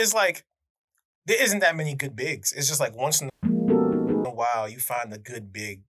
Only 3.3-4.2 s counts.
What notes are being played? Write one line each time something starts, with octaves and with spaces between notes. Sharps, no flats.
F3 G#3 A#3
B3 C#4 F#4 G4 A4 A#4
D#4
A3 D#4 G#4 B4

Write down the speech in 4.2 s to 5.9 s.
a while you find a good big